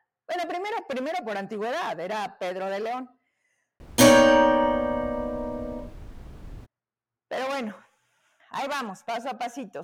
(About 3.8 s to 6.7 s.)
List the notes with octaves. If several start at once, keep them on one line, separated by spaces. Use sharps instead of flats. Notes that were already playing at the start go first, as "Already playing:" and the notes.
A#3 B3 D#4 C#5 D5 G5